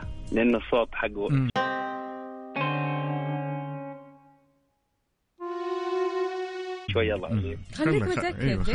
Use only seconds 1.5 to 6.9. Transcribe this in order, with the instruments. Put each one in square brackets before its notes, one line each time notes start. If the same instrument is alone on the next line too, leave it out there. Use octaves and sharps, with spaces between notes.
[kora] C4 [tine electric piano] G4 D#5 G5
[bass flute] D3 [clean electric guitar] C#4 C5
[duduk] F4 [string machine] F#4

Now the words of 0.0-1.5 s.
لأن الصوت حقه مم.